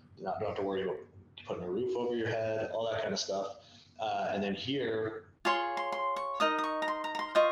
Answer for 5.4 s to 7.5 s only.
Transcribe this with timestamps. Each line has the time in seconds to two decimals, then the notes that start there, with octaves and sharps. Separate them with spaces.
5.45 F4 G#4 C#5 C6
5.77 C6
5.92 C6
6.16 C#6
6.40 D#4 A#4 D#5 D#6
6.58 D#6
6.64 C#6
6.82 A#5
6.88 C6
7.04 A#5
7.15 A#5
7.19 C6
7.35 F4 C5 D#5 C#6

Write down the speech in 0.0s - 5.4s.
not don't have to worry about putting a roof over your head, all that kind of stuff. Uh, and then here,